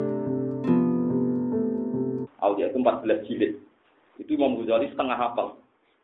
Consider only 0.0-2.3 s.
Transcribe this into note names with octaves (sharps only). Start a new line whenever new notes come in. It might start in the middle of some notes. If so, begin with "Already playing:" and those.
Already playing: C3 A3 D4
C3
F3 B3 C4
C3
A3
C3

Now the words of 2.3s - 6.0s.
Auliya itu 14 jilid. Itu Imam Ghazali setengah hafal.